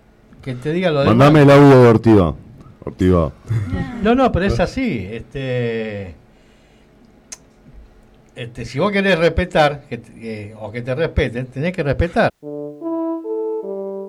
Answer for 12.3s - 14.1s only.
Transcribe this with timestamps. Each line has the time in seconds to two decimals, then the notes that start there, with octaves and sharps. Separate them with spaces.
12.43 D3
12.82 E4
13.25 A4
13.63 G3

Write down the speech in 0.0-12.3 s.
Que te diga lo demás. Mandame el audio de Ortiva. Ortiva. No, no, pero es así. Este, este, si vos querés respetar que, eh, o que te respeten, tenés que respetar.